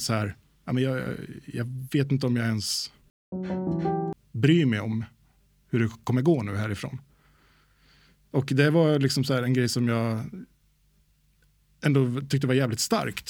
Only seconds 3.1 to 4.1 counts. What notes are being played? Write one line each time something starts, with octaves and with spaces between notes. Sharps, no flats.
F#3
F#3
E3
G4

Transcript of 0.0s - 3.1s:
så här, jag, jag vet inte om jag ens